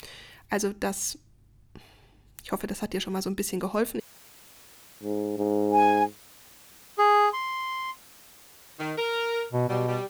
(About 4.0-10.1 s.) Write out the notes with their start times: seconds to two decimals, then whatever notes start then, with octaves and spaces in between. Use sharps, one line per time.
5.03 G#2
5.38 G#2
5.72 G#5
6.98 G#4
7.33 C6
8.79 D#3
8.97 A#4
9.52 B2
9.68 B2 F#3 G3
9.88 G3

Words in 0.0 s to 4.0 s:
also das ich hoffe, das hat dir schon mal so ein bisschen geholfen.